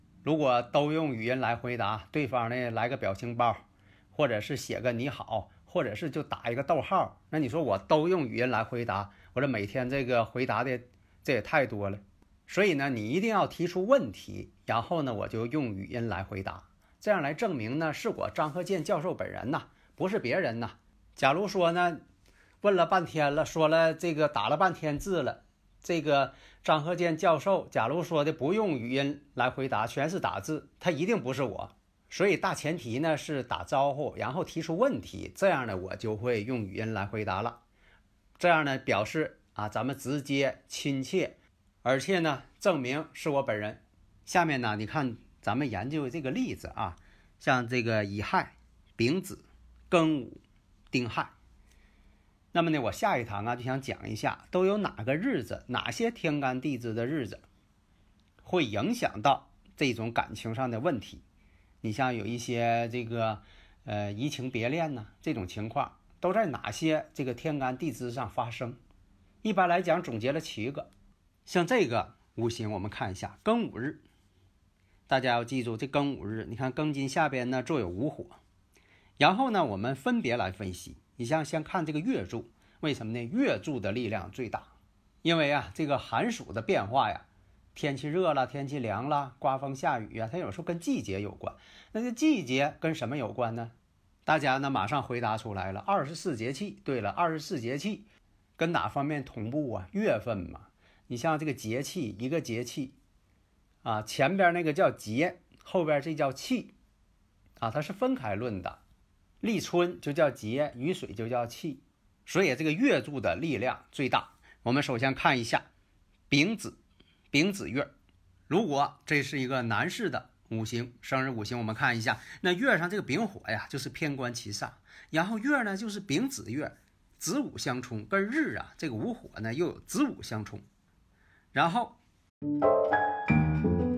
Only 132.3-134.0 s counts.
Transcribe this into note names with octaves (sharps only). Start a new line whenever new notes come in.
D3
A4 C5 C#5 D#5 E5 G5
F#5 G#5 G#6
D#2 D7
F2
B3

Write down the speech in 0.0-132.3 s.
如果都用语音来回答，对方呢来个表情包，或者是写个你好，或者是就打一个逗号，那你说我都用语音来回答，我这每天这个回答的这也太多了。所以呢，你一定要提出问题，然后呢，我就用语音来回答，这样来证明呢是我张鹤剑教授本人呐，不是别人呐。假如说呢，问了半天了，说了这个打了半天字了，这个张鹤剑教授，假如说的不用语音来回答，全是打字，他一定不是我。所以大前提呢是打招呼，然后提出问题，这样呢我就会用语音来回答了。这样呢表示啊咱们直接亲切，而且呢证明是我本人。下面呢你看咱们研究这个例子啊，像这个乙亥、丙子、庚午。丁亥，那么呢，我下一堂啊就想讲一下，都有哪个日子，哪些天干地支的日子，会影响到这种感情上的问题。你像有一些这个呃移情别恋呐，这种情况都在哪些这个天干地支上发生？一般来讲，总结了七个。像这个五行，我们看一下庚午日，大家要记住这庚午日，你看庚金下边呢坐有午火。然后呢，我们分别来分析。你像先看这个月柱，为什么呢？月柱的力量最大，因为啊，这个寒暑的变化呀，天气热了，天气凉了，刮风下雨啊，它有时候跟季节有关。那这季节跟什么有关呢？大家呢马上回答出来了，二十四节气。对了，二十四节气跟哪方面同步啊？月份嘛。你像这个节气，一个节气啊，前边那个叫节，后边这叫气啊，它是分开论的。立春就叫节，雨水就叫气，所以这个月柱的力量最大。我们首先看一下丙子，丙子月。如果这是一个男士的五行生日五行，我们看一下，那月上这个丙火呀，就是偏官七煞，然后月呢就是丙子月，子午相冲，跟日啊这个午火呢又有子午相冲。然后